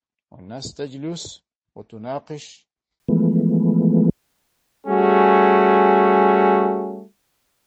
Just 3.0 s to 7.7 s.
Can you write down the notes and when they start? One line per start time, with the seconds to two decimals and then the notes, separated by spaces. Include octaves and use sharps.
3.08 E3 F3 G#3 A3 B3
4.87 G3 A3 C#4 F#4 G#4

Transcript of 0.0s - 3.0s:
والناس تجلس وتناقش